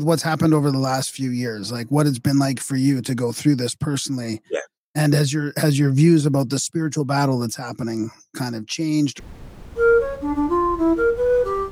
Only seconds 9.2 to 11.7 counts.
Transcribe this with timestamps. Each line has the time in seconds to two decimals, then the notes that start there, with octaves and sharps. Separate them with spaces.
9.76 A#4
10.00 C#5
10.21 D4
10.35 D4
10.49 F4
10.78 E4
10.97 A#4
11.17 B4
11.44 G4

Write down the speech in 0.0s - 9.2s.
what's happened over the last few years, like what it's been like for you to go through this personally. Yeah. And as your has your views about the spiritual battle that's happening kind of changed